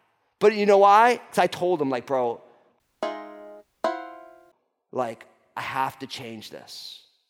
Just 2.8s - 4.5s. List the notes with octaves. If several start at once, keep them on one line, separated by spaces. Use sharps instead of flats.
G#3 D#4 F4 G#4 E5
E4 F4 C5 E5 F#5